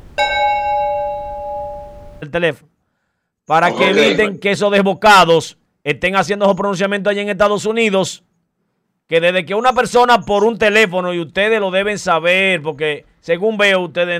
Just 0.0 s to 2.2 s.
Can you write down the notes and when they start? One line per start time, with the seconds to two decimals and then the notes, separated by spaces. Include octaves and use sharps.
0.18 D5 G#5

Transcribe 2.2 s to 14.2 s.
el teléfono, para que eviten que esos desbocados estén haciendo esos pronunciamientos allá en Estados Unidos, que desde que una persona por un teléfono, y ustedes lo deben saber, porque según veo, ustedes